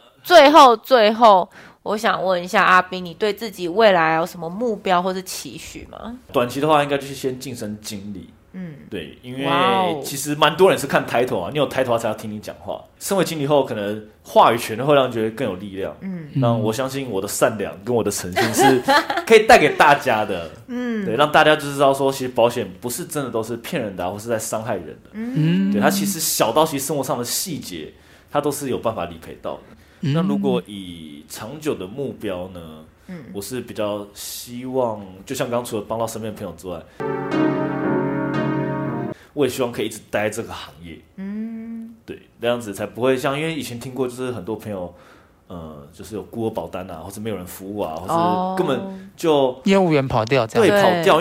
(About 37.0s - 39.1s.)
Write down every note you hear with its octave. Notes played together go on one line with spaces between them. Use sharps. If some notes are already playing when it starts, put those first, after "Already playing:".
Already playing: D2 C#3 F#3 G4 A4
D2 C#3 F#3 D#4
D2 C#3 F#3
D2 C#3 F#3 D#4
C2 A#2 G3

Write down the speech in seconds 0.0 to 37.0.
最后最后，我想问一下阿斌，你对自己未来有什么目标或是期许吗？短期的话，应该就是先晋升经理。嗯，对，因为其实蛮多人是看抬头啊，你有抬头他才要听你讲话。身为经理后，可能话语权会让人觉得更有力量。嗯，那我相信我的善良跟我的诚信是可以带给大家的。嗯，对，让大家就知道说，其实保险不是真的都是骗人的、啊，或是在伤害人的。嗯，对，它其实小到其实生活上的细节，它都是有办法理赔到的。那如果以长久的目标呢？嗯，我是比较希望，就像刚刚除了帮到身边的朋友之外，